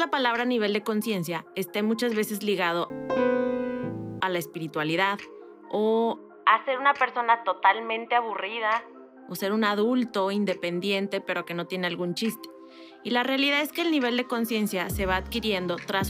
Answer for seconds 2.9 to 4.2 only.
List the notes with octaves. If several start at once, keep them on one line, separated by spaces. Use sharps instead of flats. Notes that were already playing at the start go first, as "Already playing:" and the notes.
Already playing: D3 A3 C4 C5
C5
B3 B4
A2 E3 G3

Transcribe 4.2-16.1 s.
a la espiritualidad o a ser una persona totalmente aburrida o ser un adulto independiente pero que no tiene algún chiste. Y la realidad es que el nivel de conciencia se va adquiriendo tras